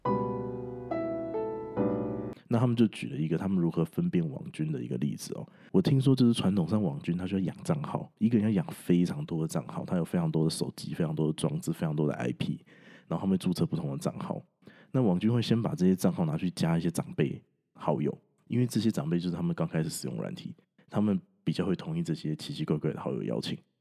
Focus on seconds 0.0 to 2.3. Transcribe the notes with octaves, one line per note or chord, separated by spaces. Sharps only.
C#2 B2 G3 B4 B5
E4 E5
A4
B1 A2 G3 D4 B4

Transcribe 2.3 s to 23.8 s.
那他们就举了一个他们如何分辨网军的一个例子哦。我听说就是传统上网军他需要养账号，一个人要养非常多的账号，他有非常多的手机、非常多的装置、非常多的 IP，然后他们注册不同的账号。那网军会先把这些账号拿去加一些长辈好友，因为这些长辈就是他们刚开始使用软体，他们比较会同意这些奇奇怪怪的好友邀请。